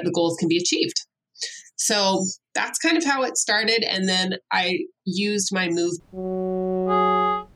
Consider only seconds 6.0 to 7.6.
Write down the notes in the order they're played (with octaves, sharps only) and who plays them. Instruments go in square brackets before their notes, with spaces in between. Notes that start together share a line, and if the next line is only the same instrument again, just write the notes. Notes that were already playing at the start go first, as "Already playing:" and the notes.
[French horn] F#3
[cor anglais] G#4